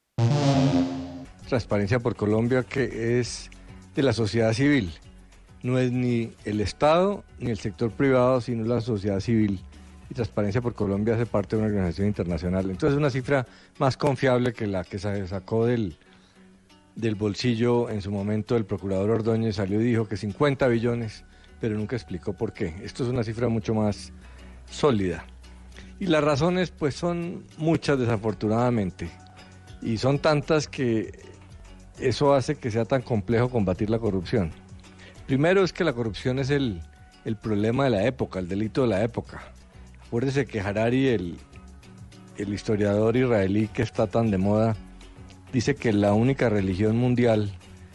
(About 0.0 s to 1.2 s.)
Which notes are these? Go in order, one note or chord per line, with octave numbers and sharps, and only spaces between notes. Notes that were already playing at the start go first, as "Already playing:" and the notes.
A#2
D3
C#3
F2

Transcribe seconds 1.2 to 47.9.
Transparencia por Colombia, que es de la sociedad civil. No es ni el Estado ni el sector privado, sino la sociedad civil. Y Transparencia por Colombia hace parte de una organización internacional. Entonces es una cifra más confiable que la que se sacó del, del bolsillo en su momento el procurador Ordóñez. Salió y dijo que 50 billones, pero nunca explicó por qué. Esto es una cifra mucho más sólida. Y las razones pues son muchas desafortunadamente. Y son tantas que eso hace que sea tan complejo combatir la corrupción. Primero es que la corrupción es el, el problema de la época, el delito de la época. Acuérdese que Harari, el, el historiador israelí que está tan de moda, dice que la única religión mundial